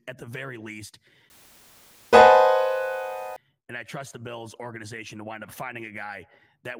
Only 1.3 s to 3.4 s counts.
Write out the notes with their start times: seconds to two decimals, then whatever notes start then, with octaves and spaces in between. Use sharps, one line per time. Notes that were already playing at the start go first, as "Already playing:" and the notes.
2.13 B4 C5 D#5 F#5 G#5 A5